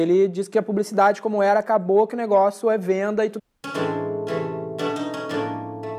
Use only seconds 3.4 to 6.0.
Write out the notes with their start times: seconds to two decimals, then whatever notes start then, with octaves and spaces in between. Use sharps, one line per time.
3.64 C#4
3.74 A2 E3 G#3 C4 D4
4.27 C3 E3 A3 C#4
4.78 B2 F#3 A3 C#4 D4
4.96 D#4
5.14 C#4
5.29 A2 F3 A#3 C#4 D4
5.83 A3